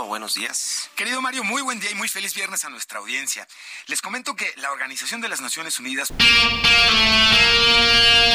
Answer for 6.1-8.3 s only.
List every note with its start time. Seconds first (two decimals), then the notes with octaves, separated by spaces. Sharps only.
6.21 A#3
6.65 A#3
6.89 A3
7.33 A#3